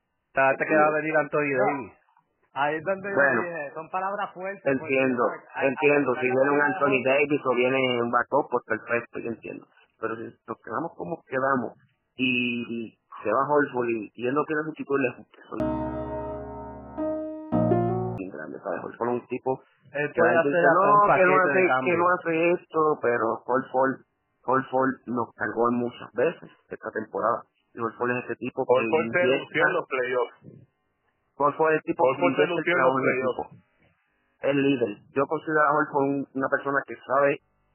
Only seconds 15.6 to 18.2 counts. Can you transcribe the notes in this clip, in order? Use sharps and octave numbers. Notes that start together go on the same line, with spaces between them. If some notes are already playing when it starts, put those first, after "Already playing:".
Already playing: C#2 B2 D#4
D#4
A#1 A#2 D#4
F4
F#4